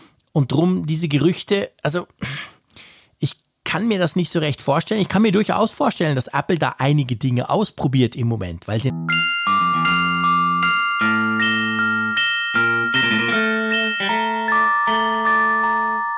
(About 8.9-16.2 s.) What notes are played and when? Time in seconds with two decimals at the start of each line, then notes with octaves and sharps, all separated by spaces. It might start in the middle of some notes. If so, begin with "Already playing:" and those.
Already playing: E2
9.09 F6 C7 F7
9.47 G2 D6
9.60 F2
9.74 E2
9.85 F2 F6 C7 F7
10.24 D6
10.63 F6 C7 F7
11.01 A2 F6
11.40 A#6 E7 G7
11.79 F6
12.17 A#6 E7 G7
12.55 A#2 F6
12.94 C3 A#6 E7 G7
13.03 A#2
13.11 A2
13.19 A#2
13.28 A#3
13.32 A3 F6
13.71 A#6 E7 G7
14.00 G3
14.09 A3 A#5
14.48 D6 A6
14.87 A3 A#5
15.25 D6 A6
15.64 A#5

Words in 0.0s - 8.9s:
Und drum diese Gerüchte, also ich kann mir das nicht so recht vorstellen. Ich kann mir durchaus vorstellen, dass Apple da einige Dinge ausprobiert im Moment, weil sie